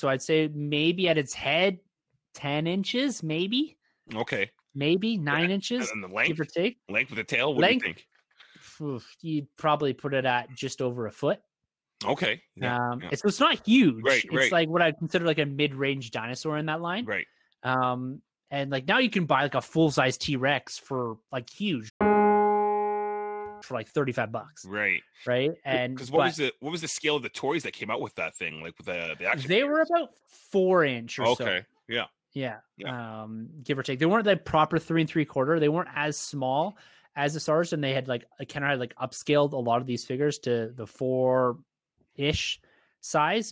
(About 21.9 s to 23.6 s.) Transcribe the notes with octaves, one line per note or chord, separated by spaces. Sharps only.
G#3